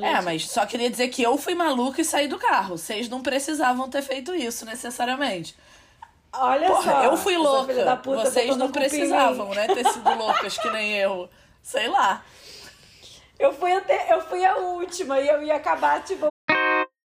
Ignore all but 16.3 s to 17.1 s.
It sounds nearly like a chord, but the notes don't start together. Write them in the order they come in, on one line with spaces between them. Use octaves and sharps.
D#4 F#4 C5